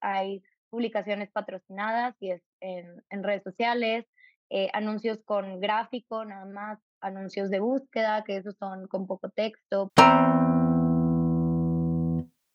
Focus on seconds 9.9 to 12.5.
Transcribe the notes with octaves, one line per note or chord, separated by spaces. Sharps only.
E2 C4 C5 A#5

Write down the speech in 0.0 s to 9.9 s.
Hay publicaciones patrocinadas y es en, redes sociales, eh, anuncios con gráfico, nada más, anuncios de búsqueda, que esos son con poco texto,